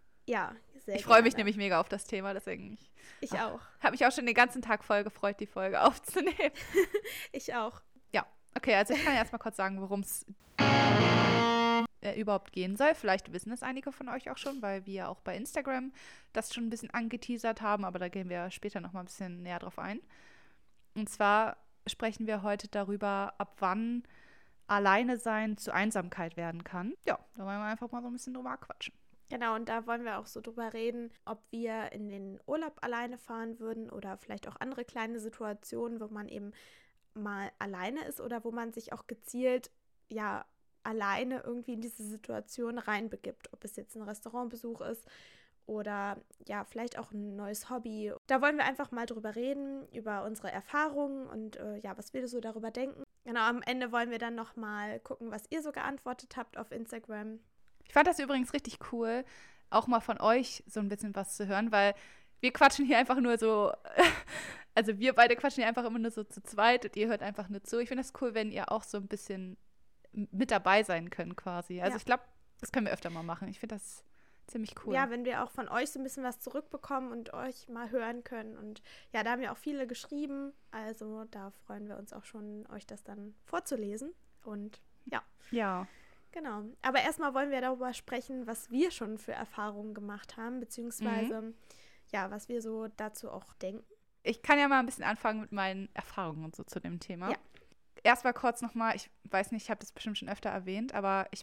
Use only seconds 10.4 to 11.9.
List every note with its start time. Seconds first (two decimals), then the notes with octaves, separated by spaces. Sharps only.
10.60 A#2 G#3 C#4
10.99 A#2 F3 G#3 A#3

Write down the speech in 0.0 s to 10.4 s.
Ja, sehr Ich freue mich nämlich mega auf das Thema, deswegen. Ich, ich auch. Habe mich auch schon den ganzen Tag voll gefreut, die Folge aufzunehmen. ich auch. Ja, okay, also ich kann erstmal kurz sagen, worum es